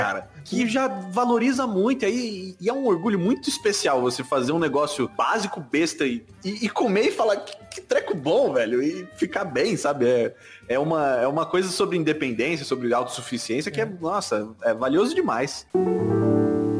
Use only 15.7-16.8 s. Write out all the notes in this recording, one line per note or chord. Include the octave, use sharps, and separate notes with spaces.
F#3 F#4
A4
A2 A4
G4
A3 D4
A2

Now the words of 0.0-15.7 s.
cara, que já valoriza muito. E aí e é um orgulho muito especial você fazer um negócio básico, besta e, e, e comer e falar que, que treco bom, velho, e ficar bem, sabe? É, é, uma, é uma coisa sobre independência, sobre autossuficiência que é, nossa, é valioso demais.